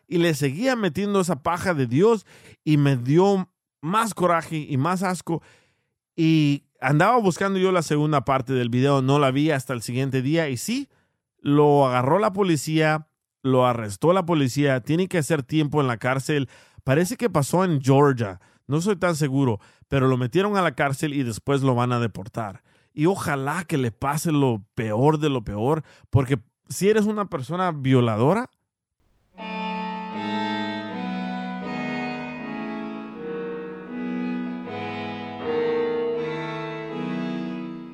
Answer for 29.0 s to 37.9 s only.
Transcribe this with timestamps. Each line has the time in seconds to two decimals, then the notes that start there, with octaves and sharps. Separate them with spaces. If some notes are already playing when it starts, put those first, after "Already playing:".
29.36 F#3 A3 D#4
30.12 A2 G#3 D#4 A4 E5
30.87 F#3 B3 E4
31.62 E2 D#3 G#3 B3 D#4
32.37 E3 A3 C#4 E4 G#4
33.13 E2 D#3 F#3
33.88 F#3 B3 E4 G#4
34.64 G#2 E3 G#3 B3 E4
35.40 E2 D#3 A3
36.14 D#3 A3 E4 A4
36.90 D#3 F#3 B3 E4 G#4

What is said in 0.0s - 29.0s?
Y le seguía metiendo esa paja de Dios y me dio más coraje y más asco. Y andaba buscando yo la segunda parte del video, no la vi hasta el siguiente día y sí, lo agarró la policía, lo arrestó la policía, tiene que hacer tiempo en la cárcel. Parece que pasó en Georgia, no soy tan seguro, pero lo metieron a la cárcel y después lo van a deportar. Y ojalá que le pase lo peor de lo peor, porque si eres una persona violadora,